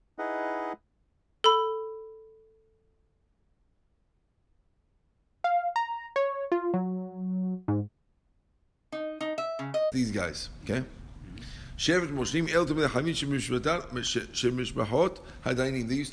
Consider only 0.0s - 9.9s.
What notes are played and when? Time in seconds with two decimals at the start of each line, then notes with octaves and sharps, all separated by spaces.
0.18 D#4 E4 G#4 B4 D#5 F#5
1.44 A4 B5
5.44 F5
5.76 A#5
6.16 C#5
6.52 F4
6.74 F#3
7.68 G#2
8.92 D#4
9.21 D#4
9.38 E5
9.59 C#3
9.74 D#5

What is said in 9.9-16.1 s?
these guys, okay? Shevet Moshim El Shemishmahot Hadayanim. They used